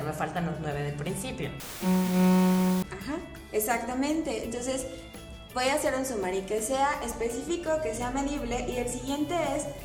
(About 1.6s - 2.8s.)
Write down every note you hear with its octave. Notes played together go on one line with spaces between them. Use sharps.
F#3
F#3